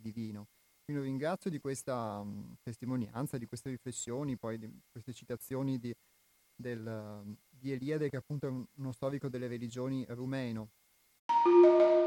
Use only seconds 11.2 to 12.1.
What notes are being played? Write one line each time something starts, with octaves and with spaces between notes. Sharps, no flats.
A#5
F4
D#5
D#5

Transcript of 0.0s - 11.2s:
è divino. Quindi ringrazio di questa um, testimonianza, di queste riflessioni, poi di queste citazioni di, del, di Eliade, che appunto è uno storico delle religioni rumeno.